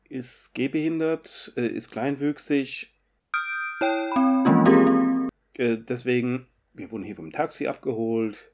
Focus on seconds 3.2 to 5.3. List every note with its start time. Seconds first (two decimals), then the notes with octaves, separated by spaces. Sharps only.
3.34 D#6 F6 G6 D7
3.81 E4 C#5 G5
4.12 C4 B5
4.45 E3 F3 G#3 A#3 C#4 F4
4.65 A#3 C4 F4 G4 G#4 A#4
4.87 C4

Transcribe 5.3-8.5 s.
äh, deswegen, wir wurden hier vom Taxi abgeholt,